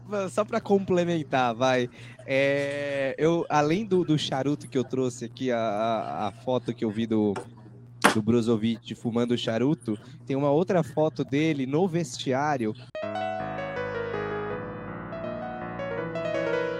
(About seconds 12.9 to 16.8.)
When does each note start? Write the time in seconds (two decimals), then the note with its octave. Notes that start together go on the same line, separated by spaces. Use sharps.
12.95 D#5
13.02 G#2 E5
13.15 F#5
13.21 E5
13.40 G#1
13.58 C#5
13.76 G#1 B4
13.95 A#4
14.13 G#1 G#4
14.31 G#4
14.50 A#1 B4
14.87 A#1
15.12 E5
15.24 A#2 D#5
15.42 F#5
15.61 A#1
15.79 C#5
15.91 A#4
15.97 E3 B4
16.15 E5
16.25 D#5
16.34 E3 C#5
16.46 A#4
16.53 B4